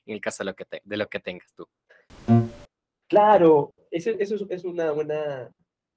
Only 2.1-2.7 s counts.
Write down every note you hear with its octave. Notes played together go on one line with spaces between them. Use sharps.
A#2